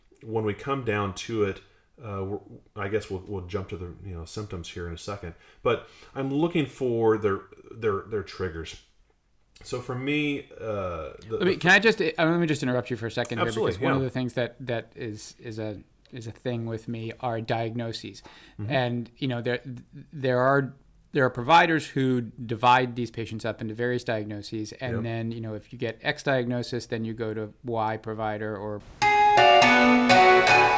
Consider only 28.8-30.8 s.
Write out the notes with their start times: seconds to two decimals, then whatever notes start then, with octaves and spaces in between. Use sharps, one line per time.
29.02 G#4
29.37 F#4 D5 F5
29.62 B3 D4 A4
30.09 F#3 A3 B3 F#4
30.47 A2 D3 B4 G#5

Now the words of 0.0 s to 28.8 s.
when we come down to it, uh, I guess we'll, we'll jump to the you know symptoms here in a second. But I'm looking for their their their triggers. So for me, uh, the, Let me, can I just uh, let me just interrupt you for a second here Absolutely, because one of the things that that is is a is a thing with me are diagnoses, Mm-hmm. and you know there there are there are providers who divide these patients up into various diagnoses, and Yep. then you know if you get X diagnosis, then you go to Y provider or